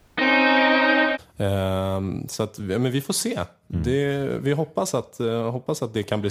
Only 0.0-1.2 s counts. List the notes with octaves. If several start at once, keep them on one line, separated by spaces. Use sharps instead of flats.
C4 C#4 D#4